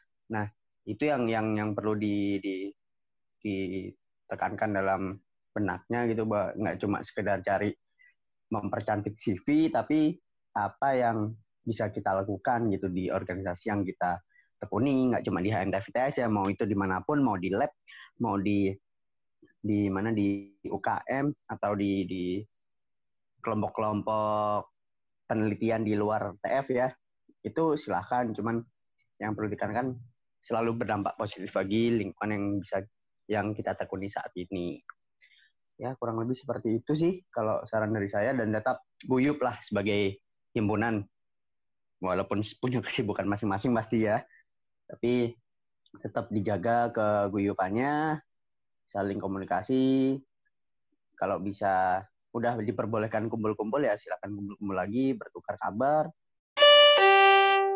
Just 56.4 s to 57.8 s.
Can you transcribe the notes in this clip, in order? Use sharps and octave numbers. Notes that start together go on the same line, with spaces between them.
D5
G4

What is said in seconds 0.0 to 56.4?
Nah itu yang yang yang perlu di, di ditekankan dalam benaknya gitu bahwa nggak cuma sekedar cari mempercantik CV tapi apa yang bisa kita lakukan gitu di organisasi yang kita tekuni nggak cuma di HMTFTS ya mau itu di mana pun mau di lab mau di di mana di UKM atau di di kelompok-kelompok penelitian di luar TF ya itu silahkan cuman yang perlu ditekankan selalu berdampak positif bagi lingkungan yang bisa yang kita tekuni saat ini ya kurang lebih seperti itu sih kalau saran dari saya dan tetap guyup lah sebagai himpunan. Walaupun punya kesibukan masing-masing pasti ya. Tapi tetap dijaga keguyupannya saling komunikasi. Kalau bisa udah diperbolehkan kumpul-kumpul ya silakan kumpul-kumpul lagi bertukar kabar.